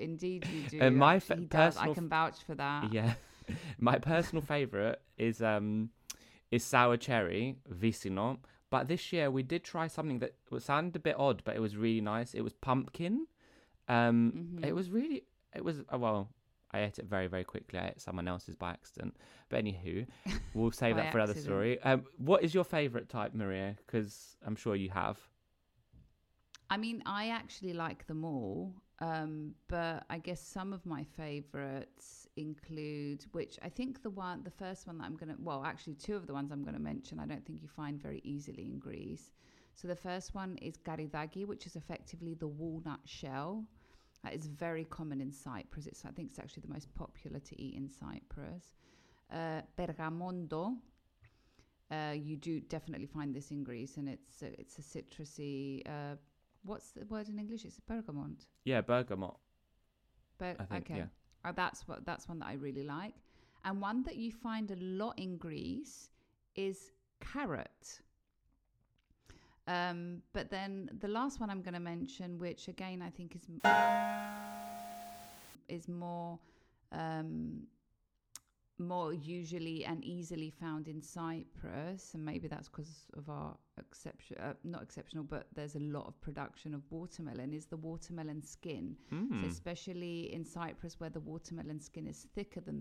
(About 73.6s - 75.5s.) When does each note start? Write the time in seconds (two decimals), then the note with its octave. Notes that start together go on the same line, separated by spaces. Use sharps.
73.64 G#3 F5 G#5 A#5 F#6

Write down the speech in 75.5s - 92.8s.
is more um, more usually and easily found in Cyprus, and maybe that's because of our exception, uh, not exceptional, but there's a lot of production of watermelon. Is the watermelon skin, so especially in Cyprus where the watermelon skin is thicker than